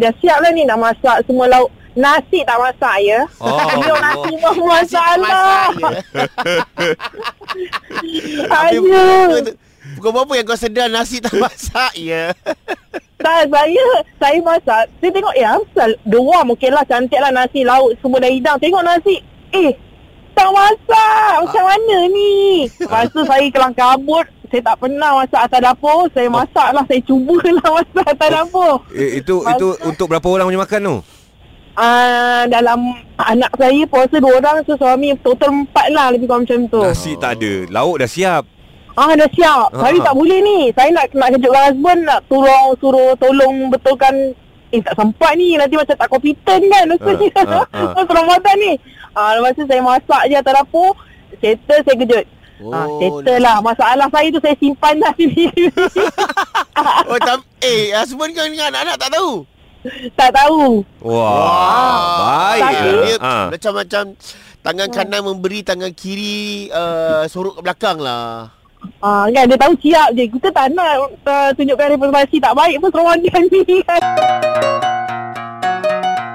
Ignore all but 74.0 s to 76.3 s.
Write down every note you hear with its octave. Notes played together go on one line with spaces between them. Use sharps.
A#2 F#5
D#5
F#5
A#2
D#5
A#2
C#5
A#2 F#5
A#2
A#2
F#3 F#5
D#5
F#3
F#5
A#2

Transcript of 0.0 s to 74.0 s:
Dah siap lah ni nak masak semua lauk. Nasi tak masak ya. Oh. Nasi pun Masak masalah. je. Habis Aduh. pukul- berapa yang kau sedar nasi tak masak ya? Tak, saya saya masak. Saya tengok ya, asal dua okey lah cantik lah nasi lauk semua dah hidang. Tengok nasi. Eh, tak masak. Macam mana ni? Lepas tu saya kelang kabut. Saya tak pernah masak atas dapur. Saya masak lah. Saya cubalah masak atas dapur. Eh, itu itu untuk berapa orang punya makan tu? Uh, dalam anak saya puasa dua orang so suami total empat lah lebih kurang macam tu. Nasi tak ada Lauk dah siap Ah dah siap. Ah. Saya tak boleh ni. Saya nak nak kejutkan husband nak tolong suruh tolong betulkan eh tak sempat ni nanti macam tak competent kan rasanya. Ah, ah, ah. Masa Ramadan ni. Ah lepas tu saya masak je atas dapur. Settle saya kejut. Oh, ah, Oh, settle lah. Masalah saya tu saya simpan dah sini. Oh, tam, eh, husband kau dengan anak-anak tak tahu? tak tahu. Wah Baik Tapi- Dia Ah. macam-macam tangan kanan memberi, tangan kiri uh, sorok ke belakang lah. Ah kan dia tahu siap je. Kita tak nak uh, tunjukkan reputasi tak baik pun Ramadan ni kan.